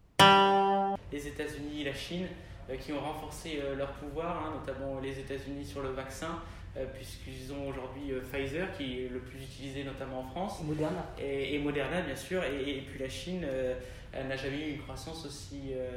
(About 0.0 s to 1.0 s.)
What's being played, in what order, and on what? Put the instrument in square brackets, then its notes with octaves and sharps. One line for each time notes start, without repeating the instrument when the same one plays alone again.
[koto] G3